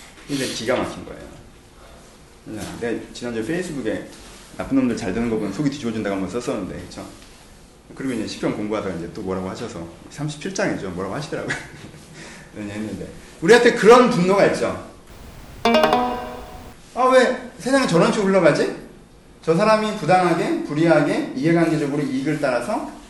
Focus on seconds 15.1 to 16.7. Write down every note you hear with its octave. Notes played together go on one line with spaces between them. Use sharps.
A#3
D#4
D#3
B3